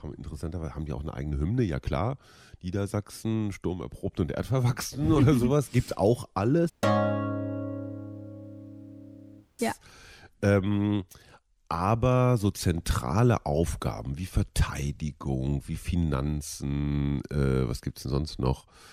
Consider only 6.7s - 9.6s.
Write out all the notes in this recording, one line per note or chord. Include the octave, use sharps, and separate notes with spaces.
G#2 C#4 D#5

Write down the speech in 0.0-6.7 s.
Haben interessanterweise haben die auch eine eigene Hymne, ja klar. Niedersachsen, sturmerprobt und erdverwachsen oder sowas, gibt auch alles.